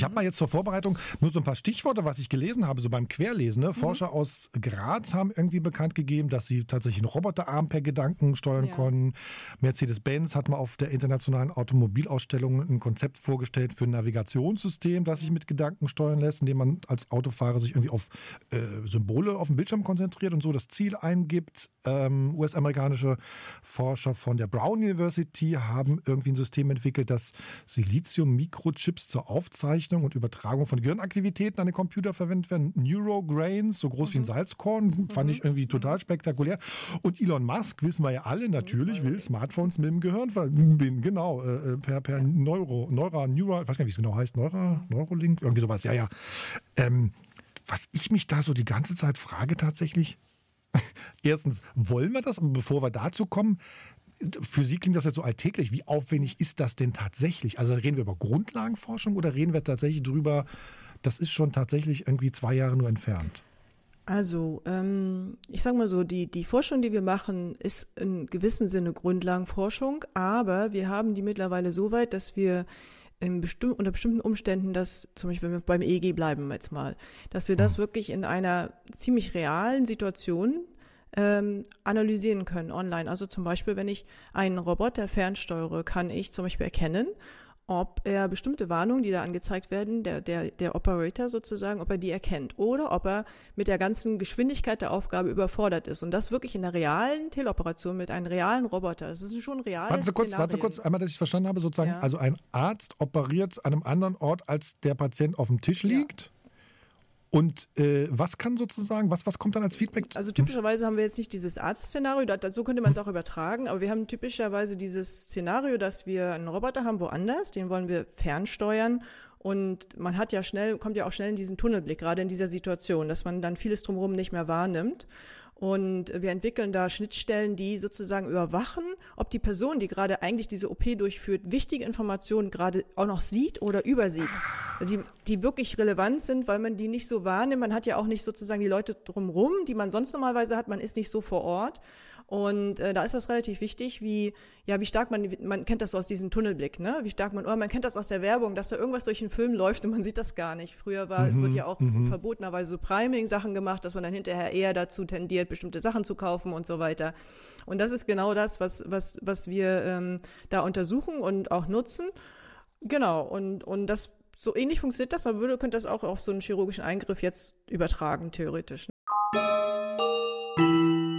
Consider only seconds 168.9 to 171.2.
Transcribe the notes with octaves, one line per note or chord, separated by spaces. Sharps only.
G#5 C6 D#6
A3 G#4 D#5
A#4 G5 D6 F7
E3 E4 G5 F#7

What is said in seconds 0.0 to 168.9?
habe mal jetzt zur Vorbereitung nur so ein paar Stichworte, was ich gelesen habe, so beim Querlesen. Ne? Mhm. Forscher aus Graz haben irgendwie bekannt gegeben, dass sie tatsächlich einen Roboterarm per Gedanken steuern ja. konnten. Mercedes-Benz hat mal auf der internationalen Automobilausstellung ein Konzept vorgestellt für ein Navigationssystem, das sich mit Gedanken steuern lässt, indem man als Autofahrer sich irgendwie auf äh, Symbole auf dem Bildschirm konzentriert und so das Ziel eingibt. Ähm, US-amerikanische Forscher von der Brown University haben irgendwie ein System System entwickelt, das Silizium-Mikrochips zur Aufzeichnung und Übertragung von Gehirnaktivitäten an den Computer verwendet werden. Neurograins, so groß mhm. wie ein mhm. Salzkorn, fand ich mhm. irgendwie total spektakulär. Und Elon Musk, wissen wir ja alle, natürlich will Smartphones mit dem Gehirn verbinden. Genau, äh, äh, per, per Neuro, Neura, Neura, ich weiß gar nicht, wie es genau heißt, Neura, Neurolink, irgendwie sowas, ja, ja. Ähm, was ich mich da so die ganze Zeit frage tatsächlich, erstens, wollen wir das? Aber bevor wir dazu kommen, für Sie klingt das jetzt so alltäglich. Wie aufwendig ist das denn tatsächlich? Also reden wir über Grundlagenforschung oder reden wir tatsächlich drüber, das ist schon tatsächlich irgendwie zwei Jahre nur entfernt? Also, ähm, ich sage mal so, die, die Forschung, die wir machen, ist in gewissem Sinne Grundlagenforschung, aber wir haben die mittlerweile so weit, dass wir in bestimm unter bestimmten Umständen, dass zum Beispiel wenn wir beim EEG bleiben jetzt mal, dass wir das hm. wirklich in einer ziemlich realen Situation ähm, analysieren können online. Also zum Beispiel, wenn ich einen Roboter fernsteuere, kann ich zum Beispiel erkennen, ob er bestimmte Warnungen, die da angezeigt werden, der, der, der Operator sozusagen, ob er die erkennt oder ob er mit der ganzen Geschwindigkeit der Aufgabe überfordert ist. Und das wirklich in einer realen Teleoperation mit einem realen Roboter. Das ist schon real. Warte kurz, Szenarien. warte kurz, einmal, dass ich verstanden habe, sozusagen, ja. also ein Arzt operiert an einem anderen Ort, als der Patient auf dem Tisch liegt. Ja. Und äh, was kann sozusagen, was, was kommt dann als Feedback? Also typischerweise haben wir jetzt nicht dieses Arztszenario, so könnte man es auch übertragen, aber wir haben typischerweise dieses Szenario, dass wir einen Roboter haben woanders, den wollen wir fernsteuern und man hat ja schnell, kommt ja auch schnell in diesen Tunnelblick, gerade in dieser Situation, dass man dann vieles drumherum nicht mehr wahrnimmt. Und wir entwickeln da Schnittstellen, die sozusagen überwachen, ob die Person, die gerade eigentlich diese OP durchführt, wichtige Informationen gerade auch noch sieht oder übersieht. Die, die wirklich relevant sind, weil man die nicht so wahrnimmt. Man hat ja auch nicht sozusagen die Leute drumrum, die man sonst normalerweise hat. Man ist nicht so vor Ort. Und äh, da ist das relativ wichtig, wie ja, wie stark man man kennt das so aus diesem Tunnelblick, ne? Wie stark man oder man kennt das aus der Werbung, dass da irgendwas durch den Film läuft und man sieht das gar nicht. Früher war mhm, wird ja auch mhm. verbotenerweise so Priming Sachen gemacht, dass man dann hinterher eher dazu tendiert, bestimmte Sachen zu kaufen und so weiter. Und das ist genau das, was was was wir ähm, da untersuchen und auch nutzen. Genau, und, und das so ähnlich funktioniert das. Man würde, könnte das auch auf so einen chirurgischen Eingriff jetzt übertragen, theoretisch.